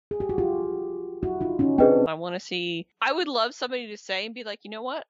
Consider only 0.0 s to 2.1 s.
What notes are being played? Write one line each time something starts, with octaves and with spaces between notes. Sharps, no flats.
G#4
G4
F#4
F4 G4
E4 F#4
D#4 F4
C#4 D#4
C4 D4 G#4 B4 D#5 G5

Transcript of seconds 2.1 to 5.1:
I want to see. I would love somebody to say and be like, you know what?